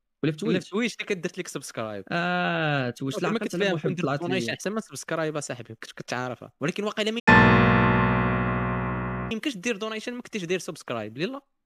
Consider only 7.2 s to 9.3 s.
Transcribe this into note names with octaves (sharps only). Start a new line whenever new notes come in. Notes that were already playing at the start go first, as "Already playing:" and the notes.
B1 G#2 A#3 A5 A6 D#7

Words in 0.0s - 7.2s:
ولا في ولا في تويتش تويتش اللي كدرت لك سبسكرايب آه تويتش لا ما كنت فاهم درت طلعت دونيشن لي احسن ما subscribe اصاحبي كنت كنت عارفها ولكن واقيلا ما